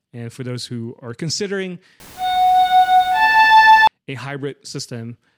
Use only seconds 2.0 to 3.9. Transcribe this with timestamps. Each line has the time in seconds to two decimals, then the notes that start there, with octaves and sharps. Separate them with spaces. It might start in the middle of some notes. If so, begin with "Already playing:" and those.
2.18 F#5
3.13 A5